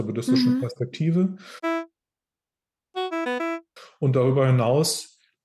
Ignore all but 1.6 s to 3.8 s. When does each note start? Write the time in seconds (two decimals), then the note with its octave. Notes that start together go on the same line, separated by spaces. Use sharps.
1.63 E4
2.96 F#4
3.11 E4
3.26 B3
3.40 E4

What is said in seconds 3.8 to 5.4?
Und darüber hinaus